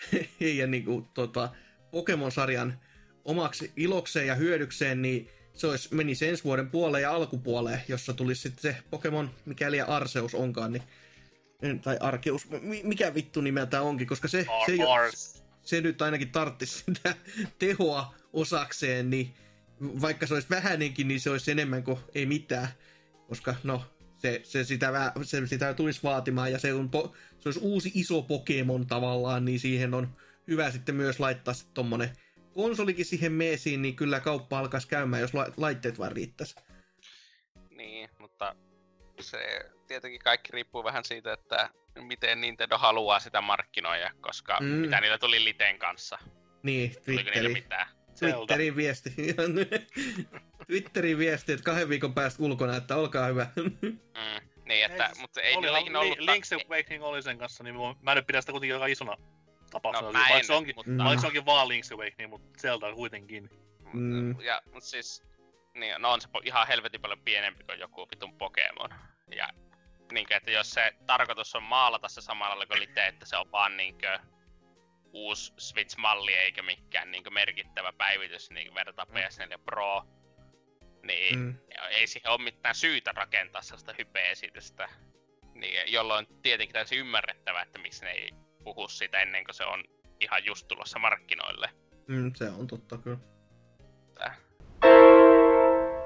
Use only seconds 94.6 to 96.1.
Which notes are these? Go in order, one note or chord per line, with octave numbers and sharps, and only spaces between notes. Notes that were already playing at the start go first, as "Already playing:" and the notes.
E4 A#4 C5 E5 A5 C#6